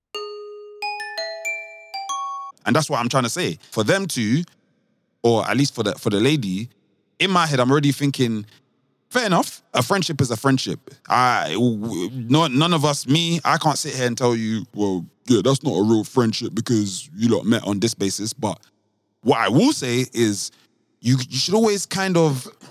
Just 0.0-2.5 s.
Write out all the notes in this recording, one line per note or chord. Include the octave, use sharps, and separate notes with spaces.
G#4
G#5
A6
E5
D7
G5
C#6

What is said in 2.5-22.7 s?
And that's what I'm trying to say. For them to, or at least for the for the lady, in my head, I'm already thinking, fair enough. A friendship is a friendship. I, no, none of us, me, I can't sit here and tell you, well, yeah, that's not a real friendship because you lot met on this basis. But what I will say is you you should always kind of